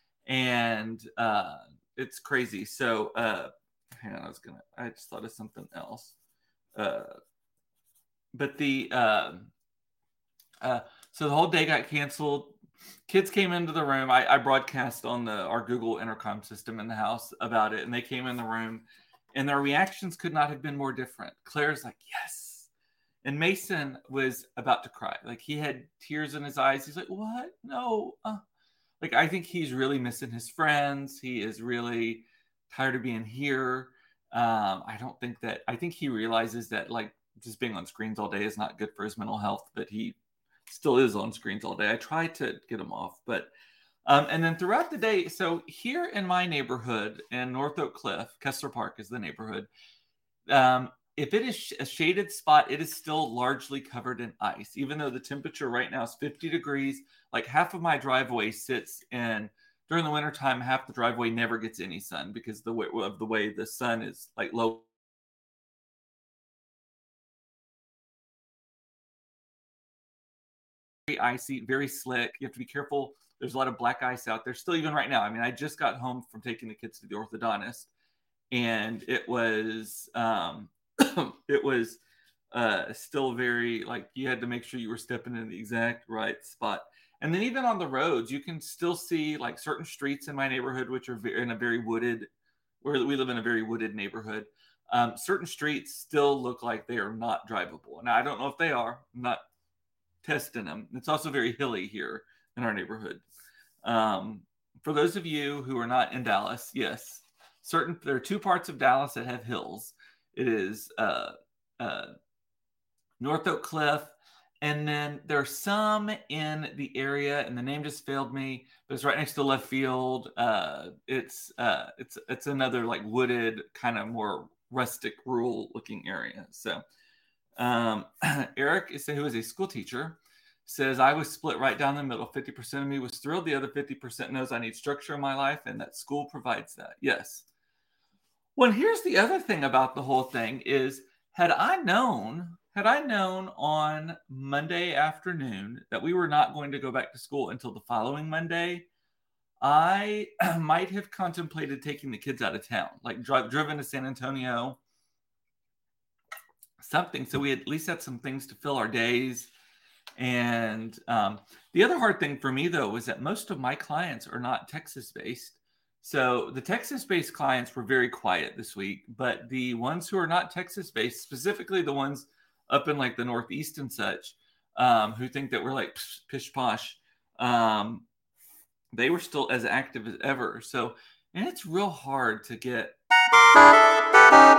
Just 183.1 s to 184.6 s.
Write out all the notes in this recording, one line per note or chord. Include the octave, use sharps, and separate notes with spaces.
F#5 A#5
A#4 C6 D6
D4 E4 G#4
A4 E5
G4 A4 B4 F#5
C#4 D#4 G4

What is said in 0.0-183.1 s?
and uh, it's crazy. So, uh, hang on, I was gonna, I just thought of something else. But the uh, uh, so the whole day got canceled. Kids came into the room. I, I broadcast on the our Google intercom system in the house about it, and they came in the room, and their reactions could not have been more different. Claire's like, "Yes," and Mason was about to cry. Like he had tears in his eyes. He's like, "What? No." Uh. Like I think he's really missing his friends. He is really tired of being here. Um, I don't think that. I think he realizes that like just being on screens all day is not good for his mental health, but he still is on screens all day. I try to get him off, but um, and then throughout the day, so here in my neighborhood in North Oak Cliff, Kessler Park is the neighborhood. Um, if it is a shaded spot, it is still largely covered in ice, even though the temperature right now is 50 degrees. Like half of my driveway sits in during the wintertime, half the driveway never gets any sun because the way of the way the sun is like low very icy, very slick. You have to be careful. There's a lot of black ice out there still, even right now. I mean, I just got home from taking the kids to the orthodontist, and it was um, it was uh, still very like you had to make sure you were stepping in the exact right spot. And then even on the roads, you can still see like certain streets in my neighborhood, which are in a very wooded, where we live in a very wooded neighborhood. Um, certain streets still look like they are not drivable. Now I don't know if they are. I'm not It's also very hilly here in our neighborhood. Um, for those of you who are not in Dallas, yes, certain there are two parts of Dallas that have hills. It is uh, uh, North Oak Cliff, and then there's some in the area, and the name just failed me. But it's right next to left field. Uh, it's uh, it's it's another like wooded, kind of more rustic, rural looking area. So um, Eric, is, who is a school teacher, says, I was split right down the middle. 50% of me was thrilled. The other 50% knows I need structure in my life and that school provides that. Yes. Well, here's the other thing about the whole thing is had I known, had I known on Monday afternoon that we were not going to go back to school until the following Monday, I might have contemplated taking the kids out of town, like dri- driven to San Antonio, something. So we at least had some things to fill our days. And um, the other hard thing for me, though, was that most of my clients are not Texas based. So the Texas based clients were very quiet this week, but the ones who are not Texas based, specifically the ones up in like the Northeast and such, um, who think that we're like pish posh, um, they were still as active as ever. So, and it's real hard to get